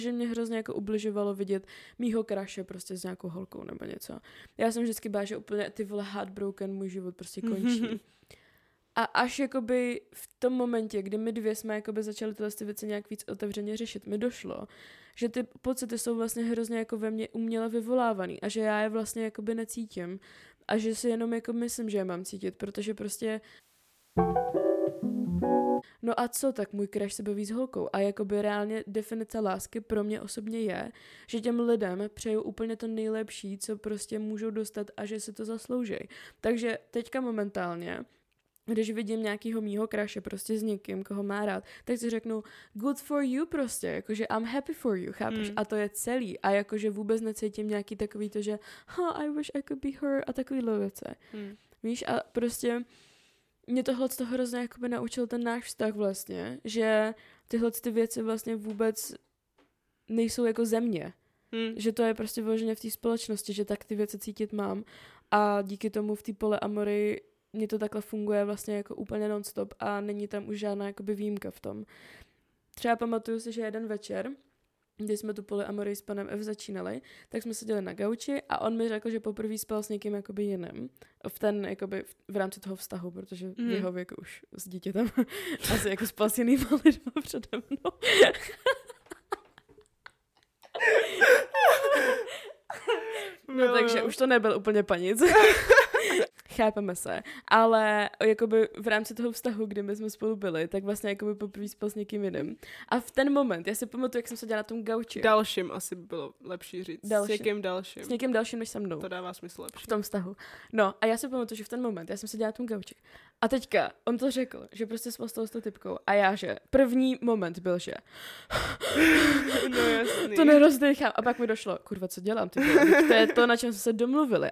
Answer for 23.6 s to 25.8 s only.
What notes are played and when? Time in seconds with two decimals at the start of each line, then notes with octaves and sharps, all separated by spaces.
24.16 C2 F3 F4 A4 G5 C#6
24.36 B4 F#5 G5
24.54 E4 F#4 G4 C#5 D5
25.03 G#3 B3
25.27 E2 F3
25.42 B3 D4 F#4 B4 C#5 G#5